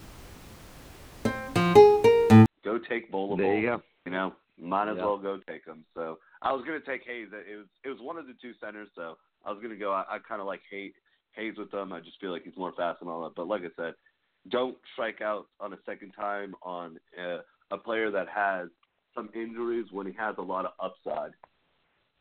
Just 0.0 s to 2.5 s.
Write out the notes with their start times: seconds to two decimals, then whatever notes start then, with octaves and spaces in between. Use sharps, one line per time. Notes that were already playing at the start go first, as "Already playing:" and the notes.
1.25 C4
1.56 F3
1.75 G#4
2.04 A#4
2.30 A2